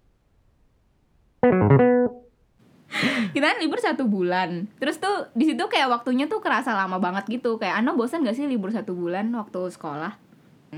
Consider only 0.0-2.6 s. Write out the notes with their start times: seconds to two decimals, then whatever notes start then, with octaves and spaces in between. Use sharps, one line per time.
1.43 B3
1.52 F#3
1.61 G#2
1.70 C#3
1.79 B3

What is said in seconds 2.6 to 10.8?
kita kan libur satu bulan. Terus tuh di situ kayak waktunya tuh kerasa lama banget gitu. Kayak Ano bosan gak sih libur satu bulan waktu sekolah?